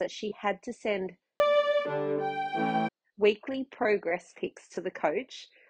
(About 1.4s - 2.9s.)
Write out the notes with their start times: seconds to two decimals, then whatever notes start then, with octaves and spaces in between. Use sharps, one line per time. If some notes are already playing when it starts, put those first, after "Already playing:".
Already playing: D5
1.87 D3 G3 D4
2.21 G5
2.54 E3 A3 C#4